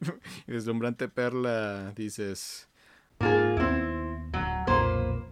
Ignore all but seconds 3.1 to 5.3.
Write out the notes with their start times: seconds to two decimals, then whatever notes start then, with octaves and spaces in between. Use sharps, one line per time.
3.21 G#2 A#3 F4 G#4
3.57 D#2 B3 C4 E4
4.34 D1 F#3
4.67 B1 F2 A#2 A#3 B4 C5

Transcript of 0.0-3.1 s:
y Deslumbrante Perla, dices,